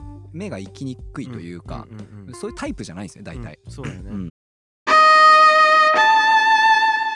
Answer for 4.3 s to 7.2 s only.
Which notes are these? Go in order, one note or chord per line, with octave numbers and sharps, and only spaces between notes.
D#5
A5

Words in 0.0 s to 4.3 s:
目が行きにくいというか、そういうタイプじゃないんですね大体。うん。そうだよね、うんうん。